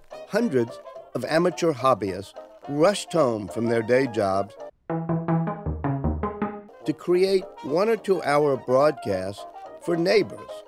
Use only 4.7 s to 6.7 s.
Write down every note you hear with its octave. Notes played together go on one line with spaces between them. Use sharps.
E3
E3
E3
G#3
D#2
C#3
D#2
G#3
G#3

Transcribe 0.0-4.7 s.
Hundreds of amateur hobbyists rushed home from their day jobs